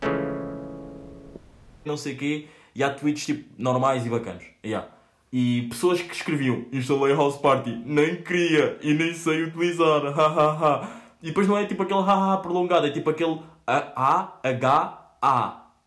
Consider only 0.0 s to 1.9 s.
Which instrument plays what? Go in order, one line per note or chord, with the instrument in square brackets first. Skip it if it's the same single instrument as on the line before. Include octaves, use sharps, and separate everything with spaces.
[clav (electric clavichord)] C#3 E3 F3 G#3 A3 C#4